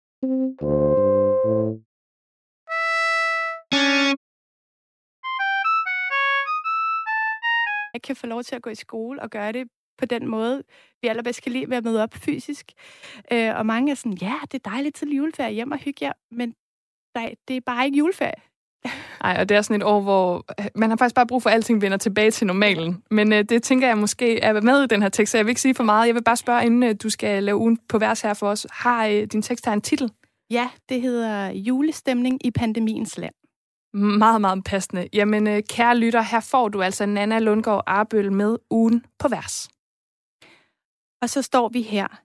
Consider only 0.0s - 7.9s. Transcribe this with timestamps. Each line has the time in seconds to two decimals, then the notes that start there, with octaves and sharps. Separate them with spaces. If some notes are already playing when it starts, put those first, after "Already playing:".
0.22 C4
0.61 D2 C5
0.97 G2
1.44 A2
2.70 E5
3.73 C#4 D4
5.24 C6
5.39 G5
5.64 E6
5.86 F#5
6.10 C#5
6.46 D#6
6.64 E6
7.06 A5
7.43 A#5
7.66 G#5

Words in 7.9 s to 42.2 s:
ikke kan få lov til at gå i skole og gøre det på den måde, vi allerbedst kan lide ved at møde op fysisk. Øh, og mange er sådan, ja, det er dejligt til juleferie hjem og hygge jer, men nej, det er bare ikke juleferie. Nej, og det er sådan et år, hvor øh, man har faktisk bare brug for, at alting vender tilbage til normalen. Men øh, det tænker jeg måske er med i den her tekst, så jeg vil ikke sige for meget. Jeg vil bare spørge, inden øh, du skal lave ugen på vers her for os. Har øh, din tekst her en titel? Ja, det hedder Julestemning i pandemiens land. Meget, meget passende. Jamen, øh, kære lytter, her får du altså Nana Lundgaard Arbøl med ugen på vers. Og så står vi her